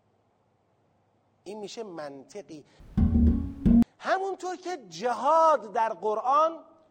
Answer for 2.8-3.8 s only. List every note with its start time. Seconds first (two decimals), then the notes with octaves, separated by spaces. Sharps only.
2.97 E2
3.14 D#2
3.27 C#4
3.66 A#3